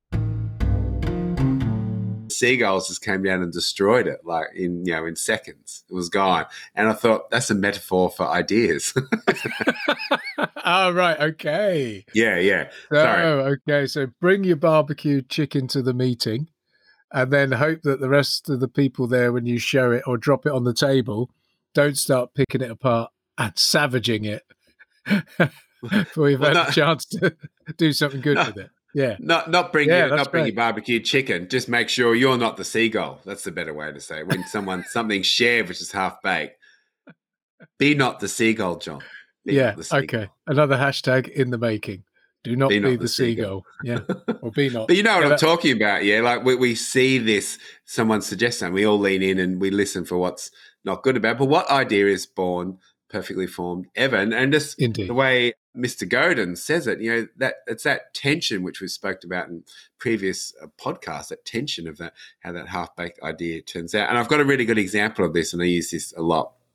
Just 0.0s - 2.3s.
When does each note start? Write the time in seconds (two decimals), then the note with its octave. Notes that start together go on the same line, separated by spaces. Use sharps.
0.12 A1 D#3
0.60 B1 G2
1.02 D#3 F3
1.37 C3 D#3
1.60 A2 F#3